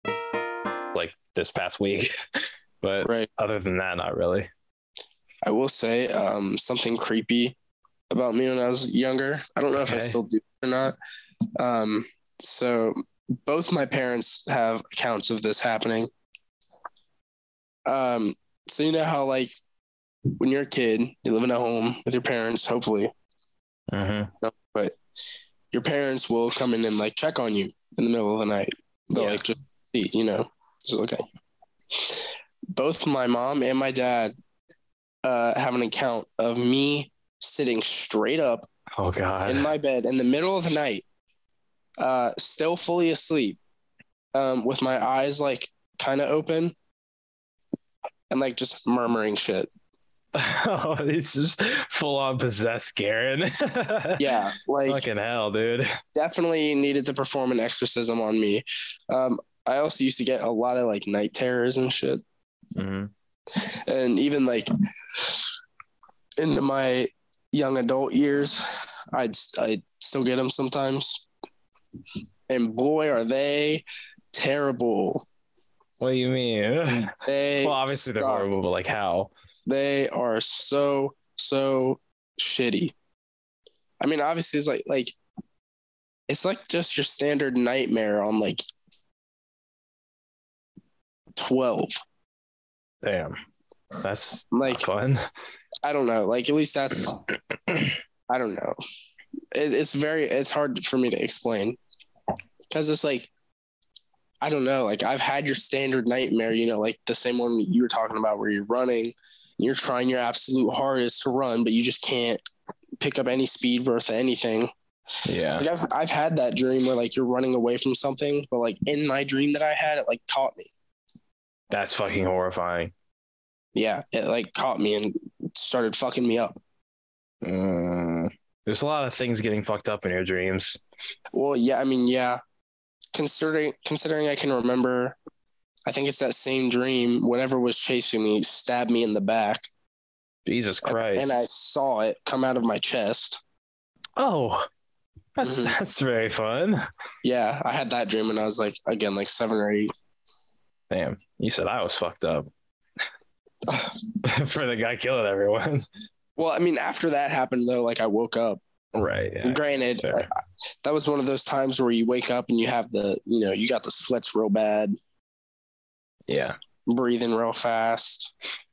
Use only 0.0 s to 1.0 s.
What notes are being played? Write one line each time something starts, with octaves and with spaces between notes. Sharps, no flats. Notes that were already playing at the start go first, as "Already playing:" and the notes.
A#4 E5
F4 A#4 D#5
C4 D4 F4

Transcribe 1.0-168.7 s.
like this past week. but Right. other than that, not really. I will say um, something creepy about me when I was younger. I don't know if I still do or not. Um, so both my parents have accounts of this happening. Um, so you know how like when you're a kid, you live in a home with your parents, hopefully, Mm-hmm. but your parents will come in and like check on you in the middle of the night. They'll Yeah. like just see, you know, just look at you. Both my mom and my dad uh, have an account of me sitting straight up Oh, God. in my bed in the middle of the night, uh, still fully asleep, um, with my eyes like kind of open and like just murmuring shit. oh, he's just full on possessed Garen. Yeah, like Fucking hell, dude. definitely needed to perform an exorcism on me. Um, I also used to get a lot of like night terrors and shit. hmm and even like into my young adult years, I'd I still get them sometimes. And boy, are they terrible! What do you mean? They well, obviously they're horrible, but like how? They are so so shitty. I mean, obviously, it's like like it's like just your standard nightmare on like twelve. Damn. That's Like fun. I don't know. Like at least that's I don't know. It, it's very it's hard for me to explain because it's like I don't know. Like I've had your standard nightmare, you know, like the same one you were talking about where you're running, you're trying your absolute hardest to run, but you just can't pick up any speed worth anything. Yeah. Like I've I've had that dream where like you're running away from something, but like in my dream that I had, it like caught me. That's fucking horrifying. Yeah, it like caught me and started fucking me up. Mm. There's a lot of things getting fucked up in your dreams. Well, yeah, I mean, yeah. Considering considering I can remember, I think it's that same dream. Whatever was chasing me stabbed me in the back, Jesus Christ. and I saw it come out of my chest. oh, that's Mhm. that's very fun. Yeah, I had that dream, and I was like, again, like seven or eight. Damn, you said I was fucked up for the guy killing everyone. Well, I mean, after that happened, though, like I woke up. Right. Yeah. Granted. I- that was one of those times where you wake up and you have the, you know, you got the sweats real bad, Yeah. breathing real fast.